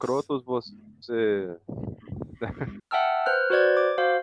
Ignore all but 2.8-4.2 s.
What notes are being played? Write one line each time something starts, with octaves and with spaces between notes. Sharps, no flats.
E5 F#5 G5 A5 E6 F6
B4 C5 F6 F#6
F#4 B4 C5 D5 G#6
D6
F#4 C5 F5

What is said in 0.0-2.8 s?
Crotos você.